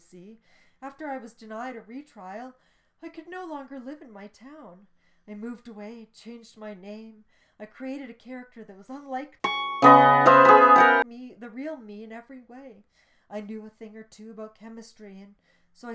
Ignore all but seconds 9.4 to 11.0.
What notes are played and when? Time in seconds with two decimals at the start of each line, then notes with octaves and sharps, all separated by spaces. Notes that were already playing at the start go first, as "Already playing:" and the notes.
9.44 C#6
9.82 C#3 B3 D#5
10.26 B3 C5 E5 F5
10.45 G#4 B5
10.76 A#4 F#5 G5